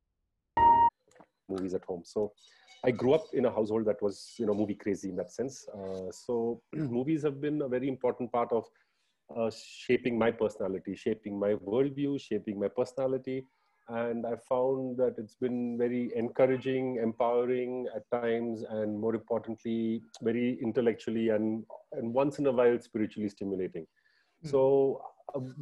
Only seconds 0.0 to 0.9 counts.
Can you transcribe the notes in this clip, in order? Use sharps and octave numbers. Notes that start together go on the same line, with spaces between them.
A#5